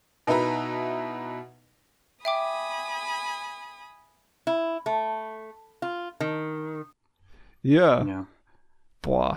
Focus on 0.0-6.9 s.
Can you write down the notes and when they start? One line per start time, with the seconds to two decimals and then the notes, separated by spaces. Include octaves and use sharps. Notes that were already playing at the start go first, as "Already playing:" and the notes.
0.27 B2 D#4 E4 B4 E5 A#5
2.25 E5 G5 G#5 B5 D6 D#6
4.47 E4
4.86 A3
5.82 F4
6.20 D#3